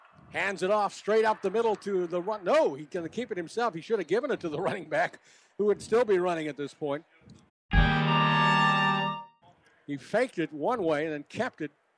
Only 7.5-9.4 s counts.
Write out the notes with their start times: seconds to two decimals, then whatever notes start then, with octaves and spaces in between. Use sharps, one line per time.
7.73 D#3 G3 A#3 G#4 G5
8.08 B2 D5 A5 A#5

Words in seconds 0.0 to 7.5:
Hands it off straight up the middle to the run. No, he can keep it himself. He should have given it to the running back, who would still be running at this point.